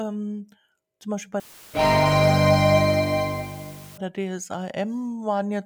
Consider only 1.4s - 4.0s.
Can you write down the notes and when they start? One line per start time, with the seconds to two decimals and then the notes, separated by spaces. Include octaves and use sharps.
1.75 G1 D3 D#5 E5 G5 A#5 C6